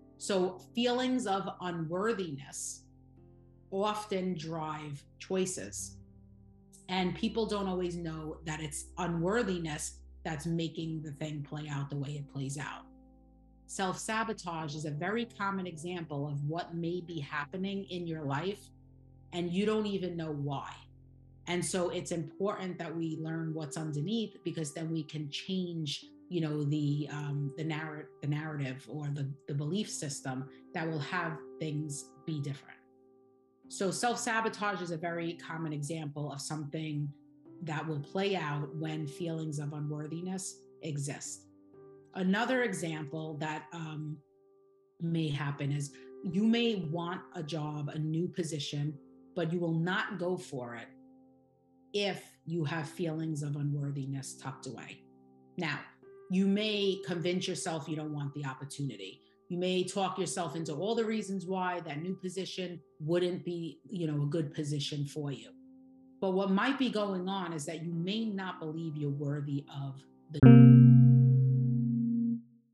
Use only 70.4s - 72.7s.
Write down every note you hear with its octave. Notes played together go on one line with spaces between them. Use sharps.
C3 A#3